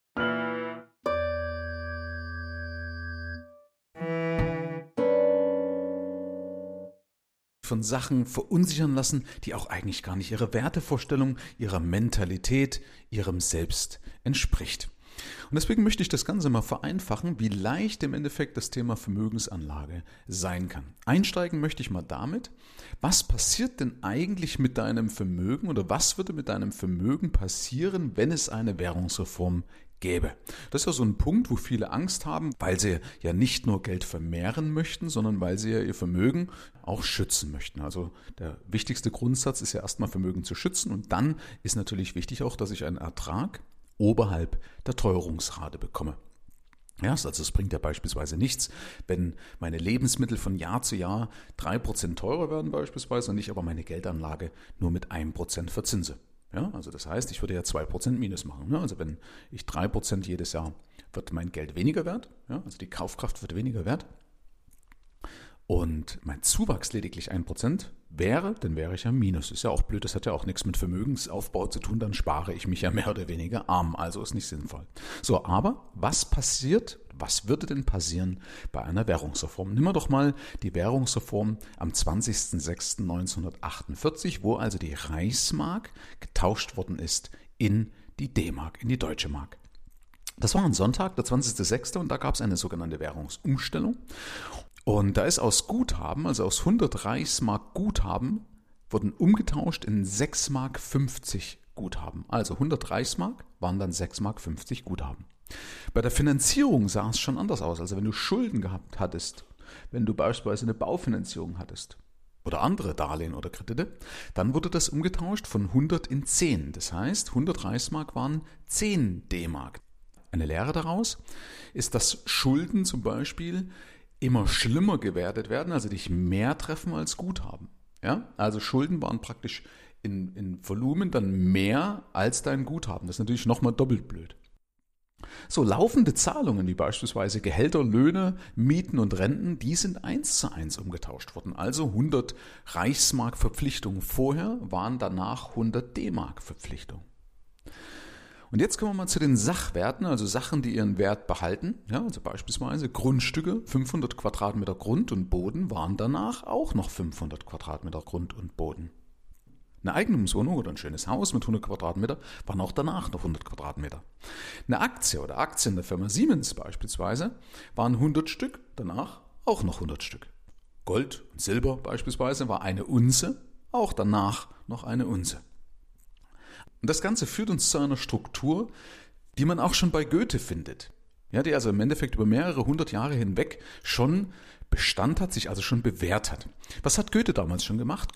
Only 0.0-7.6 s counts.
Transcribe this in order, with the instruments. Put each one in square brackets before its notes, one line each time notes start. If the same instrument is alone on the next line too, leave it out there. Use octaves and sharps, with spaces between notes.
[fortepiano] A#2 [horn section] E3 [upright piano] F6 F#7
[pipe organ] E2 G6 G#6 [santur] D5
[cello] E3
[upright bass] D3
[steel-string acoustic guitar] F#2 C#4 D4 B4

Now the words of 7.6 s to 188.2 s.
von Sachen verunsichern lassen, die auch eigentlich gar nicht ihrer Wertevorstellung, ihrer Mentalität, ihrem Selbst entspricht. Und deswegen möchte ich das Ganze mal vereinfachen, wie leicht im Endeffekt das Thema Vermögensanlage sein kann. Einsteigen möchte ich mal damit, was passiert denn eigentlich mit deinem Vermögen oder was würde mit deinem Vermögen passieren, wenn es eine Währungsreform gäbe. Das ist ja so ein Punkt, wo viele Angst haben, weil sie ja nicht nur Geld vermehren möchten, sondern weil sie ja ihr Vermögen auch schützen möchten. Also der wichtigste Grundsatz ist ja erstmal Vermögen zu schützen und dann ist natürlich wichtig auch, dass ich einen Ertrag oberhalb der Teuerungsrate bekomme. Ja, also es bringt ja beispielsweise nichts, wenn meine Lebensmittel von Jahr zu Jahr drei Prozent teurer werden beispielsweise und ich aber meine Geldanlage nur mit einem Prozent verzinse. Ja, also das heißt, ich würde ja zwei Prozent Minus machen. Ne? Also wenn ich drei Prozent jedes Jahr, wird mein Geld weniger wert. Ja? Also die Kaufkraft wird weniger wert und mein Zuwachs lediglich ein Prozent wäre, dann wäre ich ja Minus. Ist ja auch blöd, das hat ja auch nichts mit Vermögensaufbau zu tun, dann spare ich mich ja mehr oder weniger arm, also ist nicht sinnvoll. So, aber was passiert, was würde denn passieren bei einer Währungsreform? Nimm doch mal die Währungsreform am 20.06.1948, wo also die Reichsmark getauscht worden ist in die D-Mark, in die deutsche Mark. Das war ein Sonntag, der 20.06. und da gab es eine sogenannte Währungsumstellung. Und da ist aus Guthaben, also aus 100 Reichsmark Guthaben, wurden umgetauscht in 6 Mark 50 Guthaben. Also 100 Reichsmark waren dann 6 Mark 50 Guthaben. Bei der Finanzierung sah es schon anders aus. Also wenn du Schulden gehabt hattest, wenn du beispielsweise eine Baufinanzierung hattest oder andere Darlehen oder Kredite, dann wurde das umgetauscht von 100 in 10. Das heißt, 100 Reichsmark waren 10 D-Mark. Eine Lehre daraus ist, dass Schulden zum Beispiel immer schlimmer gewertet werden, also dich mehr treffen als Guthaben. Ja, also Schulden waren praktisch in, in Volumen dann mehr als dein Guthaben. Das ist natürlich nochmal doppelt blöd. So laufende Zahlungen wie beispielsweise Gehälter, Löhne, Mieten und Renten, die sind eins zu eins umgetauscht worden. Also 100 Reichsmark Verpflichtungen vorher waren danach 100 D-Mark Verpflichtungen. Und jetzt kommen wir mal zu den Sachwerten, also Sachen, die ihren Wert behalten. Ja, also beispielsweise Grundstücke, 500 Quadratmeter Grund und Boden waren danach auch noch 500 Quadratmeter Grund und Boden. Eine Eigentumswohnung oder ein schönes Haus mit 100 Quadratmeter waren auch danach noch 100 Quadratmeter. Eine Aktie oder Aktien der Firma Siemens beispielsweise waren 100 Stück, danach auch noch 100 Stück. Gold und Silber beispielsweise war eine Unze, auch danach noch eine Unze. Und das Ganze führt uns zu einer Struktur, die man auch schon bei Goethe findet. Ja, die also im Endeffekt über mehrere hundert Jahre hinweg schon Bestand hat, sich also schon bewährt hat. Was hat Goethe damals schon gemacht?